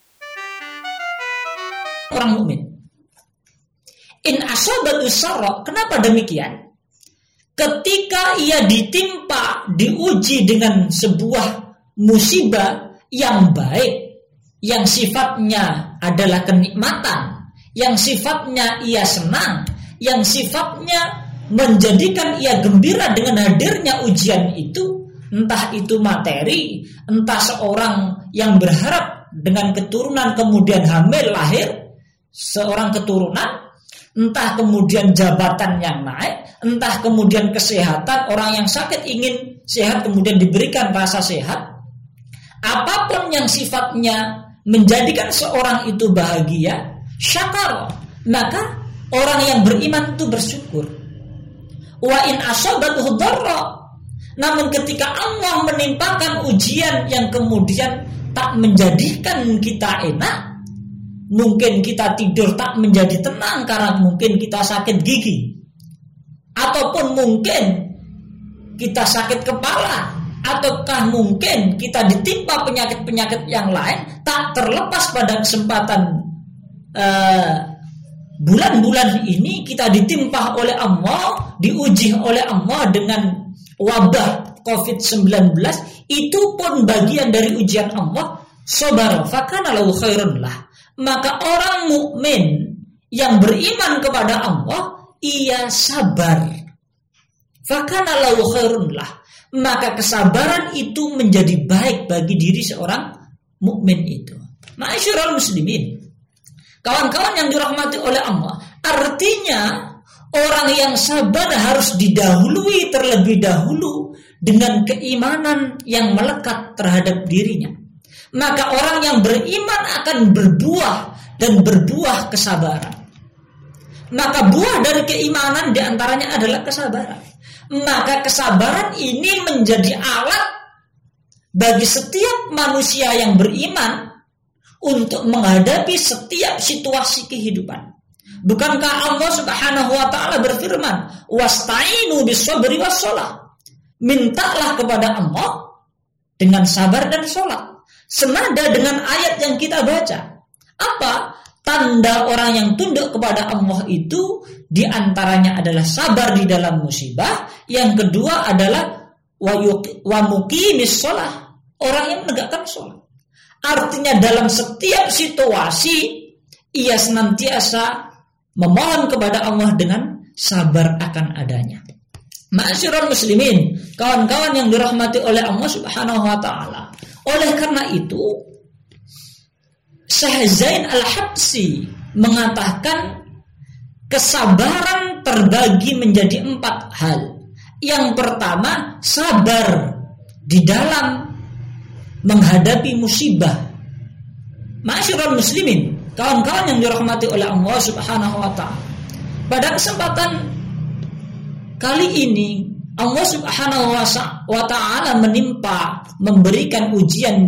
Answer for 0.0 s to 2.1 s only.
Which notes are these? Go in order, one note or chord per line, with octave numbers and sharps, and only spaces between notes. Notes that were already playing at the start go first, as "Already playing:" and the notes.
D5
G4
D4
F#5
F5
B4
E5
F#4
G5
D#5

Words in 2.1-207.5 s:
orang mukmin. In asabatu kenapa demikian? Ketika ia ditimpa, diuji dengan sebuah musibah yang baik, yang sifatnya adalah kenikmatan, yang sifatnya ia senang, yang sifatnya menjadikan ia gembira dengan hadirnya ujian itu, entah itu materi, entah seorang yang berharap dengan keturunan kemudian hamil lahir seorang keturunan, entah kemudian jabatan yang naik, entah kemudian kesehatan orang yang sakit ingin sehat kemudian diberikan rasa sehat, apa pun yang sifatnya menjadikan seorang itu bahagia, syakar, maka orang yang beriman itu bersyukur. Wa in. Namun ketika Allah menimpakan ujian yang kemudian tak menjadikan kita enak, mungkin kita tidur tak menjadi tenang karena mungkin kita sakit gigi. Ataupun mungkin kita sakit kepala, ataukah mungkin kita ditimpa penyakit-penyakit yang lain tak terlepas pada kesempatan uh, bulan-bulan ini kita ditimpa oleh Allah, diuji oleh Allah dengan wabah COVID-19 itu pun bagian dari ujian Allah. Sabar, fakana lahu khairun lah. Maka orang mukmin yang beriman kepada Allah ia sabar. Fakana lahu khairun lah maka kesabaran itu menjadi baik bagi diri seorang mukmin itu. Masyurul muslimin. Kawan-kawan yang dirahmati oleh Allah, artinya orang yang sabar harus didahului terlebih dahulu dengan keimanan yang melekat terhadap dirinya. Maka orang yang beriman akan berbuah dan berbuah kesabaran. Maka buah dari keimanan di antaranya adalah kesabaran maka kesabaran ini menjadi alat bagi setiap manusia yang beriman untuk menghadapi setiap situasi kehidupan. Bukankah Allah Subhanahu wa taala berfirman, "Wasta'inu bis-sabri was-shalah." Mintalah kepada Allah dengan sabar dan sholat. Senada dengan ayat yang kita baca. Apa? Tanda orang yang tunduk kepada Allah itu di antaranya adalah sabar di dalam musibah. Yang kedua adalah wa muqimis. Orang yang menegakkan sholat. Artinya dalam setiap situasi ia senantiasa memohon kepada Allah dengan sabar akan adanya. Ma'asyiral muslimin, kawan-kawan yang dirahmati oleh Allah Subhanahu wa taala. Oleh karena itu, Syekh Zain Al-Habsi mengatakan kesabaran terbagi menjadi empat hal. Yang pertama, sabar di dalam menghadapi musibah. Ma'asyiral muslimin, kawan-kawan yang dirahmati oleh Allah Subhanahu wa taala. Pada kesempatan Kali ini Allah Subhanahu wa taala menimpa memberikan ujian